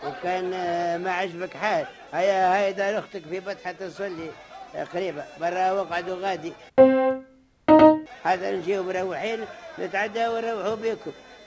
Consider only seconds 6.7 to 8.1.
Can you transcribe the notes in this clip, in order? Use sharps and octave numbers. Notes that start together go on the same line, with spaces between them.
C4
D#4
D#4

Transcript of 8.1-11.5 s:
حتى نجيو مروحين نتعدى ونروحوا بكم